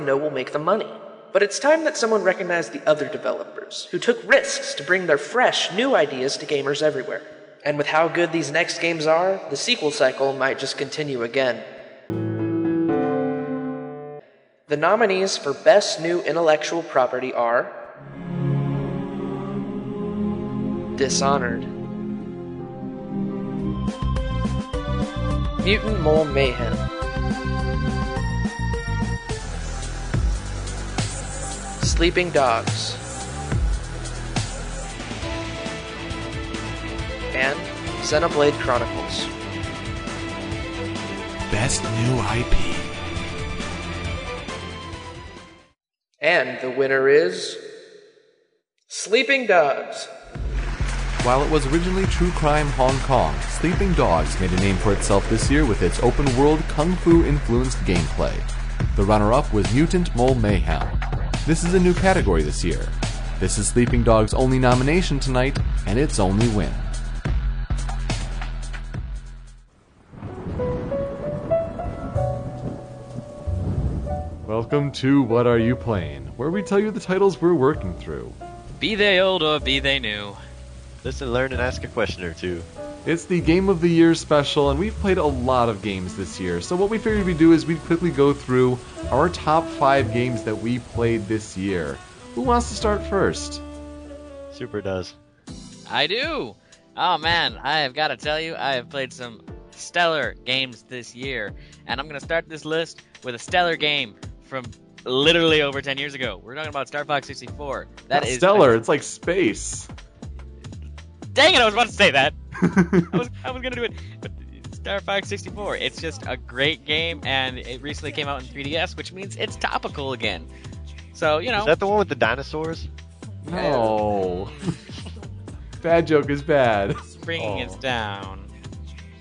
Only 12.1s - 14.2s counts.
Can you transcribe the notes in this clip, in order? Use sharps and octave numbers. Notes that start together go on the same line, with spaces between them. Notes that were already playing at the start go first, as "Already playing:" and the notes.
Already playing: A2 E3 F#3 A3
E3
E3
D3 C4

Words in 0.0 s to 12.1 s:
know will make them money. But it's time that someone recognized the other developers, who took risks to bring their fresh, new ideas to gamers everywhere. And with how good these next games are, the sequel cycle might just continue again.